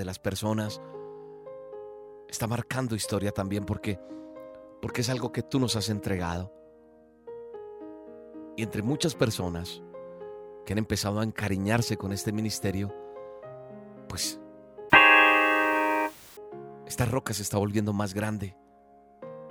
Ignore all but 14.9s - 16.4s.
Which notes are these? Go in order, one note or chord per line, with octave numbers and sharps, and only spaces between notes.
D#4 G4 G#4 C5 C#5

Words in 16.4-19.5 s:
esta roca se está volviendo más grande.